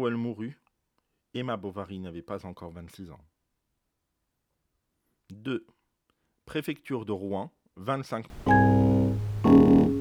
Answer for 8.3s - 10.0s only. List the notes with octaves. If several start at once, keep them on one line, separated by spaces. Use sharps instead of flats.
C2 G#2 G#5 G#6
D#1 C#4 G#4